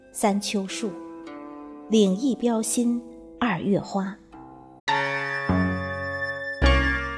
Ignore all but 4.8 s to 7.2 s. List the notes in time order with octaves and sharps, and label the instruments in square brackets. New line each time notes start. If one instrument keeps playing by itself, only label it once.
[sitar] C#3 [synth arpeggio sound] A5 A#5 [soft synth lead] A6
[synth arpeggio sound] F#2
[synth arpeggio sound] C2 C#4 C#6 [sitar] A#3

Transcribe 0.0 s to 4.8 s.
三秋树，领一标新二月花。